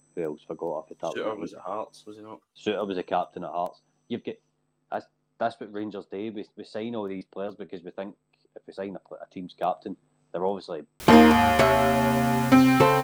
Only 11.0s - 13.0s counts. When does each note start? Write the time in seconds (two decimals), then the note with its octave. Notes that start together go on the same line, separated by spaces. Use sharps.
11.08 D#2 F3 A#3 D#4
11.31 G#2
11.59 C3 C#5 E5
12.52 C4
12.80 C#3 A4 C5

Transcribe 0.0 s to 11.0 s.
who else forgot off the top? Souttar was at Hearts, was he not? Souttar was a captain at Hearts. You've got that's that's what Rangers do. We, we sign all these players because we think if we sign a, a team's captain, they're obviously